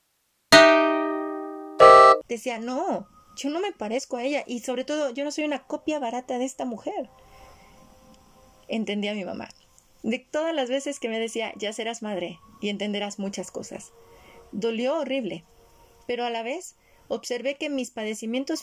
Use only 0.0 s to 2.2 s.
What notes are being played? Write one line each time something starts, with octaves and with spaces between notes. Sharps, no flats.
D#4 G4 D#5 E5 F#6
G4 A#4 C5 D#5 E5